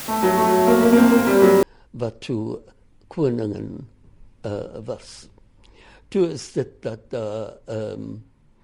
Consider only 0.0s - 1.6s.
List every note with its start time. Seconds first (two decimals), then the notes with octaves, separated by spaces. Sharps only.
0.08 A3
0.23 F#3
0.38 A3
0.68 A#3
0.83 A#3
0.93 A#3
0.97 C4
1.12 A#3
1.27 G3
1.42 F#3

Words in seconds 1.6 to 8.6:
wat toe koningin uh, was toe is dit dat uh, 'n um,